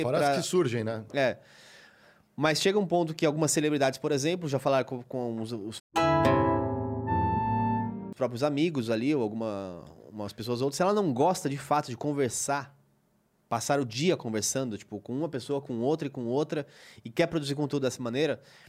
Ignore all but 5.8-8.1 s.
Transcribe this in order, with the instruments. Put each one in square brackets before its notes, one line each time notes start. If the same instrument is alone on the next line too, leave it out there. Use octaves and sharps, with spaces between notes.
[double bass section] E2 G2 D3 [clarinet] E4 [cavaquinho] B4 E5 G#5
[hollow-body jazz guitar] A2 C3
[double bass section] E2
[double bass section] F2 G#2 E3 [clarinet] A5
[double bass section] A1 G3 A#3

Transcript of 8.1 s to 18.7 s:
próprios amigos ali, ou alguma, umas pessoas outras, se ela não gosta de fato de conversar, passar o dia conversando, tipo, com uma pessoa, com outra e com outra, e quer produzir conteúdo dessa maneira,